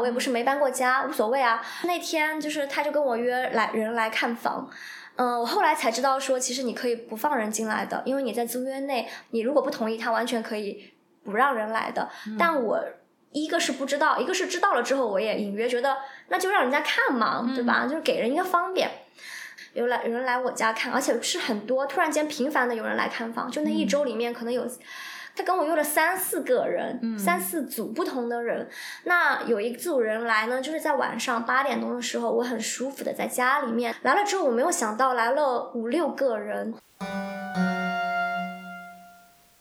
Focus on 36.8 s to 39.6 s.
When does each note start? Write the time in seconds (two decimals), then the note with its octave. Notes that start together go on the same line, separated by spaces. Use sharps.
37.01 G3 F#5
37.55 F#3 F5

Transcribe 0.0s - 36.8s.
我也不是没搬过家，无所谓啊。那天就是他就跟我约来人来看房，嗯，我后来才知道说，其实你可以不放人进来的，因为你在租约内，你如果不同意，他完全可以不让人来的。但我一个是不知道，一个是知道了之后，我也隐约觉得那就让人家看嘛，对吧？就是给人一个方便。有来有人来我家看，而且是很多，突然间频繁的有人来看房，就那一周里面可能有。他跟我约了三四个人，三四组不同的人。那有一组人来呢，就是在晚上八点钟的时候，我很舒服的在家里面。来了之后，我没有想到来了五六个人。